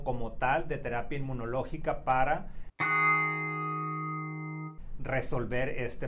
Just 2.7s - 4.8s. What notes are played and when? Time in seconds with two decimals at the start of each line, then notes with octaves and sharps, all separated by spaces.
2.80 D#3 F#4 G#4 F#6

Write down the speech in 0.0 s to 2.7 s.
como tal de terapia inmunológica para